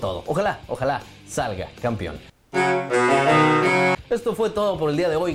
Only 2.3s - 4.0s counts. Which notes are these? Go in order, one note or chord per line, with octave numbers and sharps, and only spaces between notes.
C#3 F#3
B2
C#3
B2 D#3
C#3 F#3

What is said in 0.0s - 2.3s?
todo. Ojalá, ojalá salga campeón.